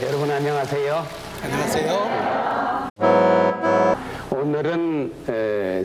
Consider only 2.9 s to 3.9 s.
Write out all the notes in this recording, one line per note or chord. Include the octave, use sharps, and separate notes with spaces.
G#2 F#3 B3 E4
G#2 F#3 B3 E4